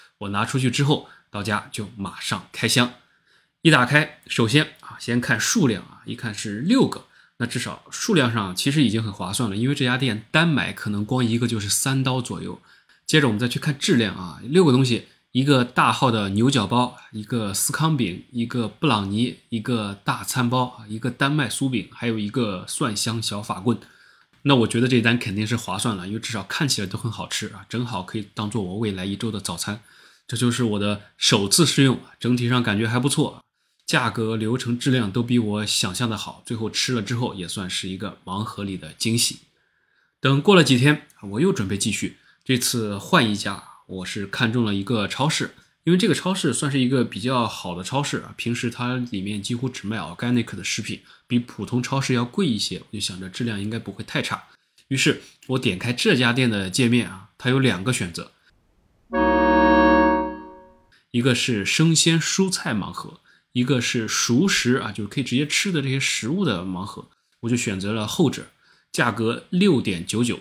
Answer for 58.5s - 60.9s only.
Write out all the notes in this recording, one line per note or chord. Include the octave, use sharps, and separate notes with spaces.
C2 A#3 D#4 F#4 C#5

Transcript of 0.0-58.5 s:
我拿出去之后，到家就马上开箱。一打开，首先啊，先看数量啊，一看是六个。那至少数量上其实已经很划算了，因为这家店单买可能光一个就是三刀左右。接着我们再去看质量啊，六个东西，一个大号的牛角包，一个司康饼，一个布朗尼，一个大餐包一个丹麦酥饼，还有一个蒜香小法棍。那我觉得这单肯定是划算了，因为至少看起来都很好吃啊，正好可以当做我未来一周的早餐。这就是我的首次试用，整体上感觉还不错。价格、流程、质量都比我想象的好，最后吃了之后也算是一个盲盒里的惊喜。等过了几天，我又准备继续，这次换一家，我是看中了一个超市，因为这个超市算是一个比较好的超市，平时它里面几乎只卖 organic 的食品，比普通超市要贵一些，我就想着质量应该不会太差。于是我点开这家店的界面啊，它有两个选择，